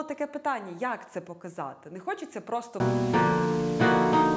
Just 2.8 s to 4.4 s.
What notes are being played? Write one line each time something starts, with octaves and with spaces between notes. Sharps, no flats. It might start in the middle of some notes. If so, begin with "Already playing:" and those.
Already playing: B2 G3 A#3 E4 F#4
D3 F3 A#3
D3 F3 A#3 D#4 E4 F#4
D#4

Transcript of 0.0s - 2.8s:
таке питання, як це показати. Не хочеться просто